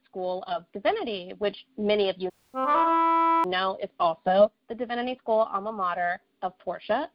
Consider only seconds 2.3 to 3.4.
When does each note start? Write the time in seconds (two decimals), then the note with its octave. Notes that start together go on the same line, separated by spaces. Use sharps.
2.55 C4
2.65 D4
2.75 E4
2.85 E4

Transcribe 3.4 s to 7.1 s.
know is also the Divinity School alma mater of Porsha